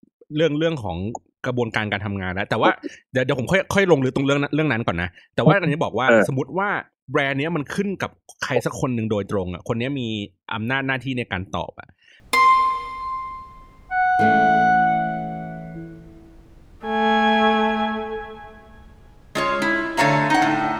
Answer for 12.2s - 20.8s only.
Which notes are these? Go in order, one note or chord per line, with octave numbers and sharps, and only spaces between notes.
C6
F#5
E3 A3 C#4
A3 G#5
G#3 F4 C#5
E4
D3 A3 C#5 F5 A#5
D#4 F#5
A2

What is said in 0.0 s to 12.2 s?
เรื่องเรื่องของกระบวนการการทำงานแล้ว แต่ว่าเดี๋ยวเดี๋ยวผมค่อยค่อยลงลึกตรงเรื่องนั้นเรื่องนั้นก่อนนะ แต่ว่าอันนี้บอกว่าเออสมมติว่าแบรนด์เนี้ยมันขึ้นกับใครสักคนหนึ่งโดยตรงอะคนเนี้ยมีอำนาจหน้าที่ในการตอบอะ